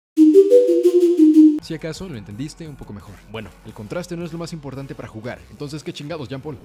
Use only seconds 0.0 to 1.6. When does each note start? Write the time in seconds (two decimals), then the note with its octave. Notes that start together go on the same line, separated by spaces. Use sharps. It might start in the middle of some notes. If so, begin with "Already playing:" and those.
0.17 D#4
0.34 G4
0.51 B4
0.68 F4
0.84 F4
1.01 F4
1.18 D#4
1.34 D#4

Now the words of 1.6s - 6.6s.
Si acaso lo entendiste un poco mejor. Bueno, el contraste no es lo más importante para jugar, entonces ¿qué chingados, Jean Paul?